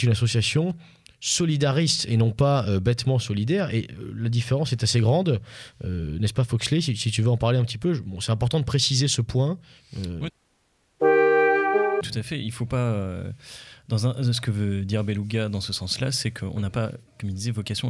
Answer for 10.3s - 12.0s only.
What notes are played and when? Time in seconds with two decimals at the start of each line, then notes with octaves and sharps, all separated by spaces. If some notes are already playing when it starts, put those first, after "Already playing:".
11.01 D#3 G4
11.74 G#3